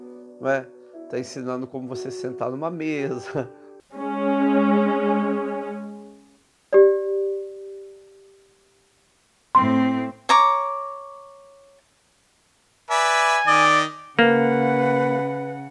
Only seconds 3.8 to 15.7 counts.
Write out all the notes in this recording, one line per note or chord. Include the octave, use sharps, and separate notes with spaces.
G#3 C#4
G4 D5
A2 C4 C6
C#5 A#5 D6
B4 D5 E5 G#5
D#3 D5 D#5
C#3 A#3 B4 F#5